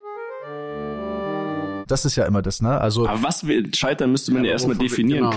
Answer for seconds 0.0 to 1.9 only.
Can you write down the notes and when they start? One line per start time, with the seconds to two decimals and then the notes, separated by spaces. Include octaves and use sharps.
0.03 G#4
0.16 A#4
0.29 C5
0.42 D3 D5
0.69 D2
0.95 G3
1.22 D#3
1.48 G2